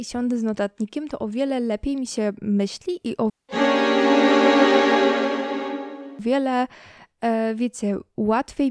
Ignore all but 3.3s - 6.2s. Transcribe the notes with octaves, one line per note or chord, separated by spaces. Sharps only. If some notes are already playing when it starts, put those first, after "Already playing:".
A#3 C#4 D4 G4 G#4 C#5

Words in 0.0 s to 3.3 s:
siądę z notatnikiem, to o wiele lepiej mi się myśli i o